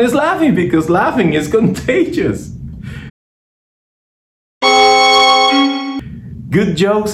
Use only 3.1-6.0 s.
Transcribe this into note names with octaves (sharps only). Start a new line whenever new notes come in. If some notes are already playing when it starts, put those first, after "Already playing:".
C4 G#4 C#6
C#4